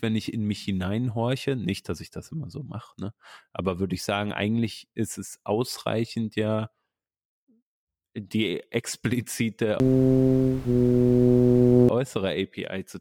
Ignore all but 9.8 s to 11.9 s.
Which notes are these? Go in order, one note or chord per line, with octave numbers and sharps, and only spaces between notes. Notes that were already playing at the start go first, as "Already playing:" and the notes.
Already playing: C3
B2